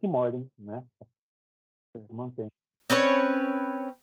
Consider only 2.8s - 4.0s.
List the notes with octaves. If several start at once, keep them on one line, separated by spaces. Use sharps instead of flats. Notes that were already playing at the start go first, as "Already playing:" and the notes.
C4 C#4 B4 C#5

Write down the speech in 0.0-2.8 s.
que mordem, né? Mantém.